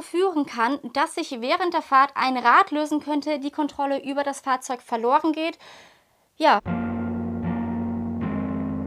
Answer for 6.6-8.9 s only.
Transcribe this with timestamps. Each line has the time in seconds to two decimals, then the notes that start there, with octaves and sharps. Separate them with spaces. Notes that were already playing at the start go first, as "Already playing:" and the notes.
6.66 F#2 F3 A#3
7.43 F#2 F3 A#3
8.21 F2 D#3 G#3 C4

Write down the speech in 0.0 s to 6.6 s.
führen kann, dass sich während der Fahrt ein Rad lösen könnte, die Kontrolle über das Fahrzeug verloren geht. Ja,